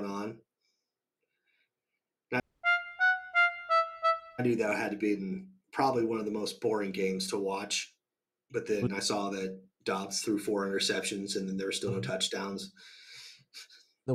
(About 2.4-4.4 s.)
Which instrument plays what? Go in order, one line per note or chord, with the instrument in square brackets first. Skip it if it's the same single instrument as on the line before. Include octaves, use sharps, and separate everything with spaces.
[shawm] F5
F#5
F5
E5
E5